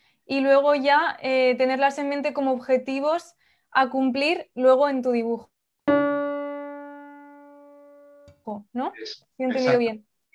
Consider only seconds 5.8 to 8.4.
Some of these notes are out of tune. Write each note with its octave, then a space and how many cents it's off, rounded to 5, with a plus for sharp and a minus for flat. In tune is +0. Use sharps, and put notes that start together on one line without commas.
D4 -40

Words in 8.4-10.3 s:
¿no? he entendido bien?